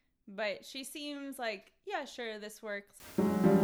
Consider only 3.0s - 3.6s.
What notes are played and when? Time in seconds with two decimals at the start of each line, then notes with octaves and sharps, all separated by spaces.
3.18 F#3 G#3
3.44 F3 G3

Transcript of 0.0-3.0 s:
but she seems like, yeah, sure, this works.